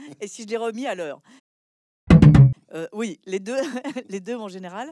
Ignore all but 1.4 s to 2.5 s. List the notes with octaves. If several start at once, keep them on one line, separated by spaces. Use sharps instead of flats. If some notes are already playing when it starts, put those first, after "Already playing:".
E3
D3
C#3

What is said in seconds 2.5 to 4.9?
Euh, oui, les deux, les deux en général.